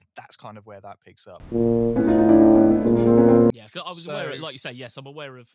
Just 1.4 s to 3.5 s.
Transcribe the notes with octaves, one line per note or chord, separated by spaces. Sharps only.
A#2
A2 B3 C#4
D#4 F4
D#4 F4
D4 E4
C#4 D#4
B3 C#4
A3 B3
A#2 G#3 A#3
G#3 A#3
A#3 C4
B3 C#4
A#3 C4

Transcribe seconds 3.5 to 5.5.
Yeah, I was So- aware, of, like you say, yes, I'm aware of.